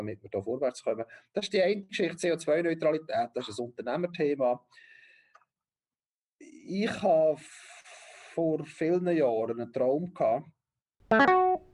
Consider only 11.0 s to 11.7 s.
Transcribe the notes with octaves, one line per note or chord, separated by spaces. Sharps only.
A3
C#4
F#4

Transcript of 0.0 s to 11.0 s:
damit wir da vorwärts kommen. Das ist die eine Geschichte, CO2-Neutralität, das ist ein Unternehmerthema. Ich habe vor vielen Jahren einen Traum gehabt